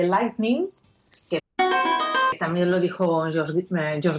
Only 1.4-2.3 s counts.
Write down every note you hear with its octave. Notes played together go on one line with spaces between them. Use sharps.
F#4
C5
E4
D#5
C5